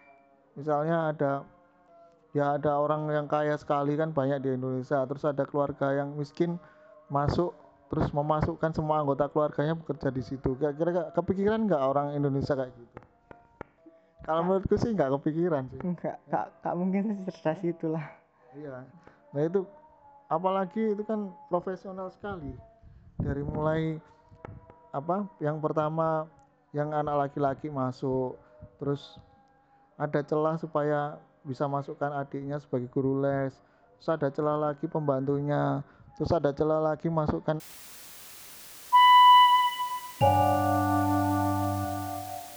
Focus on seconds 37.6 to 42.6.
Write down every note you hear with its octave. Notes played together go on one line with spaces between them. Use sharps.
B5
G2 D4 C#5 D5 F5 F#5 G#5 F7